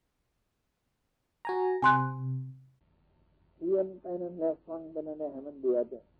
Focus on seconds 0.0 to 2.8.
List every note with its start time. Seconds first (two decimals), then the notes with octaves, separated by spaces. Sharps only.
1.45 F#4 G#5 A#5
1.82 C3 G#5 C6 F#6